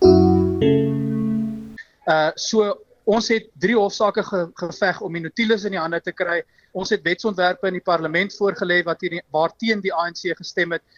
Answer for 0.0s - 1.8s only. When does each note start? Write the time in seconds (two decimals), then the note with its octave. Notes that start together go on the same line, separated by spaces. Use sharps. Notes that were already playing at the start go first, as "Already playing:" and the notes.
0.02 F#2 E4 F#4
0.61 C#3 A3